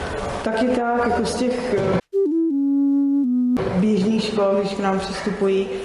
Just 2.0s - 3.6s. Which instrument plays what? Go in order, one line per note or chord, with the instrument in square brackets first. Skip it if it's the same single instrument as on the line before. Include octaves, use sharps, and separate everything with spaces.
[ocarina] G4
D4
E4
C#4
B3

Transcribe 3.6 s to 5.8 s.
běžných škol, když k nám přistupují,